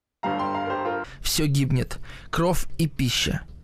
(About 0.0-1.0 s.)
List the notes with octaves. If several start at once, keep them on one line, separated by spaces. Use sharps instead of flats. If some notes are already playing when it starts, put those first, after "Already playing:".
G1 G2 G3 F5 A#5
G5 C6
F5 A#5
A#4
G4 C5
F4 A#4